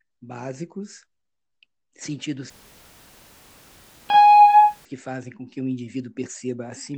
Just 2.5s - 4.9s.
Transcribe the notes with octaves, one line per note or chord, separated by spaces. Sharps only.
G#5